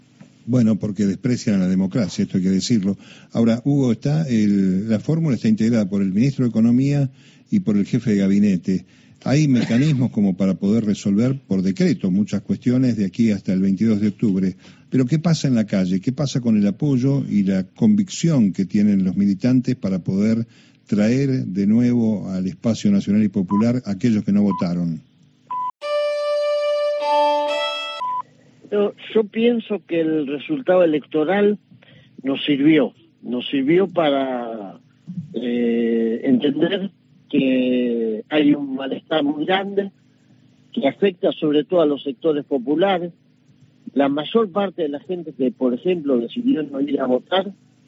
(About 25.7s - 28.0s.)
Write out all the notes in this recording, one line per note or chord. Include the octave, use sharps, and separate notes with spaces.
D5
D4
E5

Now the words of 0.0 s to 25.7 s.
Bueno, porque desprecian a la democracia, esto hay que decirlo. Ahora, Hugo, está la fórmula está integrada por el ministro de Economía y por el jefe de gabinete. Hay mecanismos como para poder resolver por decreto muchas cuestiones de aquí hasta el 22 de octubre. Pero ¿qué pasa en la calle? ¿Qué pasa con el apoyo y la convicción que tienen los militantes para poder traer de nuevo al espacio nacional y popular aquellos que no votaron?